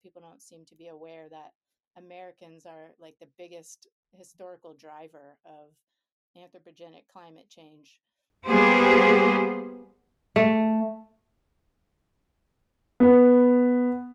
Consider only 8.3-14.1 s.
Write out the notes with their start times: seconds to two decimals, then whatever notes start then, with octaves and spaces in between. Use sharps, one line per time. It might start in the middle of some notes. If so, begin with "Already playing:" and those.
8.48 G3 A#3 B3 G4 G#4 C5
10.36 A3
13.00 B3